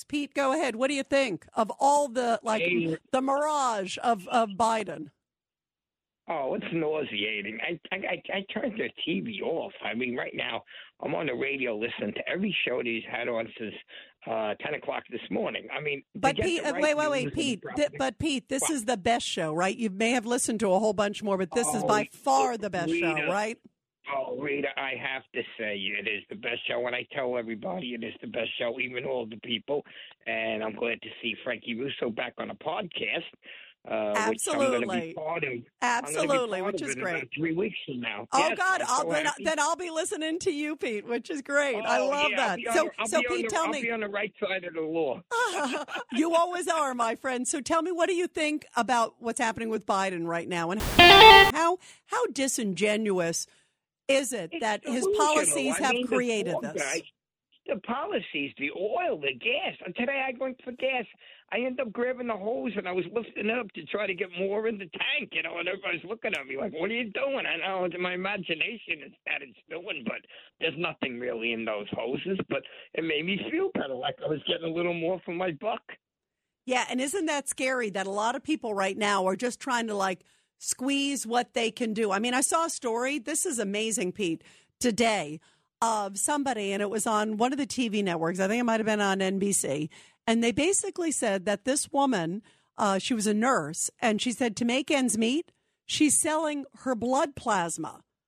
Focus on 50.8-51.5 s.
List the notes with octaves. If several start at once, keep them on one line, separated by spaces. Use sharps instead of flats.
F4
G4
A4
G4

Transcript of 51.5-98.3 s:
how how disingenuous is it it's that his policies I have mean, created this? Guy, the policies, the oil, the gas. And Today I went for gas. I ended up grabbing the hose and I was lifting it up to try to get more in the tank, you know, and everybody's looking at me like, what are you doing? I know it's my imagination is that it's doing, but there's nothing really in those hoses. But it made me feel better, like I was getting a little more for my buck. Yeah, and isn't that scary that a lot of people right now are just trying to like squeeze what they can do? I mean, I saw a story. This is amazing, Pete, today of somebody, and it was on one of the TV networks. I think it might have been on NBC. And they basically said that this woman, uh, she was a nurse, and she said to make ends meet, she's selling her blood plasma